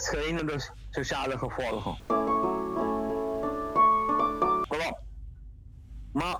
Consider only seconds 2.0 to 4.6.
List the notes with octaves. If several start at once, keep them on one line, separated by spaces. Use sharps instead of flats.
A3 C#4 E4 D6
C#6
F#3
A3 C#4 E4
A3
D4
A3 C#6
D4
D6
F#3 D6